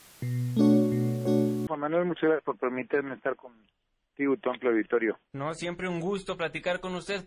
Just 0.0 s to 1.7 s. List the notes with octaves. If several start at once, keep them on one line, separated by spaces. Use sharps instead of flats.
B2
A3 D4 F#4 C#5
B2
A3 D4 F#4 C#5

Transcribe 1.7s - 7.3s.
Juan Manuel, muchas gracias por permitirme estar contigo tu amplio auditorio. No, siempre un gusto platicar con usted.